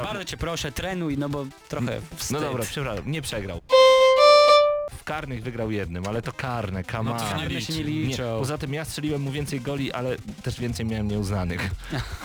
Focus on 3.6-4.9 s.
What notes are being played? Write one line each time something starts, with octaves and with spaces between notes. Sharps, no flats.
C5
D5